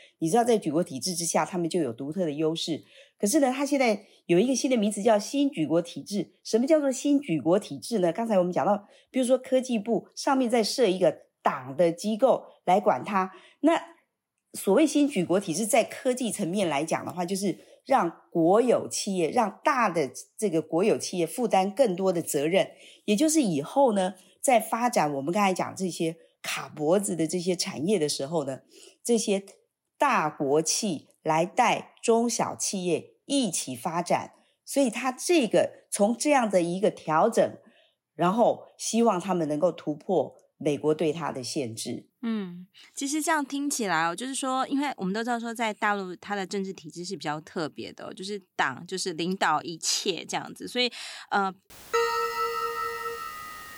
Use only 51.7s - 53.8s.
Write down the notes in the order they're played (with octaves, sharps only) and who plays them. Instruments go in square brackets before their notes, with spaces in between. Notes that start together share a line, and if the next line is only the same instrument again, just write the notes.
[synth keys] A#4 [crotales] D#6 A#6 B6 [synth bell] E6